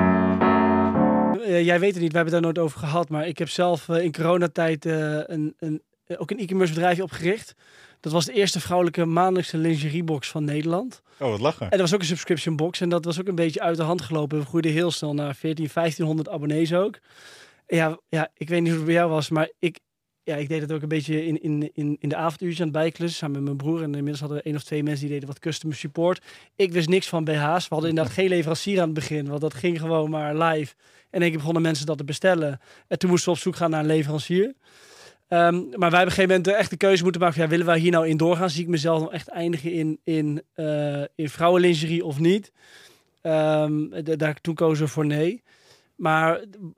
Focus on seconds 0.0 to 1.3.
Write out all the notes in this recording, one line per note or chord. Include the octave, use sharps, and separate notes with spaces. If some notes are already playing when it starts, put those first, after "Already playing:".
Already playing: F#2 F#3 A3
F#2 F#3 A3
D3 F#3 A3 C4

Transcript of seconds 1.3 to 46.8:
jij weet het niet, we hebben het daar nooit over gehad. Maar ik heb zelf in coronatijd een, een, ook een e-commerce bedrijfje opgericht. Dat was de eerste vrouwelijke maandelijkse lingeriebox van Nederland. oh, wat lachen. En dat was ook een subscription box. En dat was ook een beetje uit de hand gelopen. We groeiden heel snel naar 14, 1500 abonnees ook. Ja, ja, ik weet niet hoe het bij jou was, maar ik, ja, ik deed het ook een beetje in, in, in, in de avonduurtjes aan het bijklussen samen met mijn broer. En inmiddels hadden we één of twee mensen die deden wat customer support. Ik wist niks van BH's. We hadden inderdaad geen leverancier aan het begin, want dat ging gewoon maar live. En keer begonnen mensen dat te bestellen. En toen moesten we op zoek gaan naar een leverancier. Ehm, maar wij hebben op een gegeven moment echt de keuze moeten maken. van, Ja, willen wij hier nou in doorgaan? Zie ik mezelf nog echt eindigen in, in, eh in vrouwenlingerie of niet? D- daar, toen kozen we voor nee. Maar